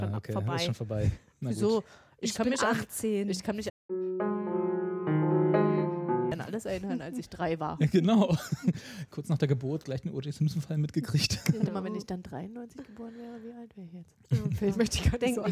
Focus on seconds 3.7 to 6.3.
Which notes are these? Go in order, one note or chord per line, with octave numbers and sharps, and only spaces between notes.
F#3
G#3
F3
F#3
D#3
F3
F#3
G#3
F3
B2